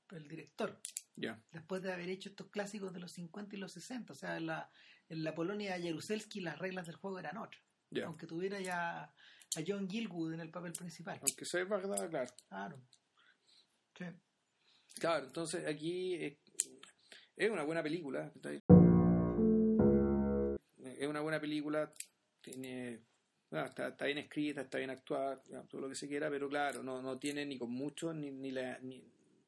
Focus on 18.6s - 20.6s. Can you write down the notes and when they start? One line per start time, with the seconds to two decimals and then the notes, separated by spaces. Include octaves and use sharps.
18.70 A#1
19.37 A3
19.79 C#2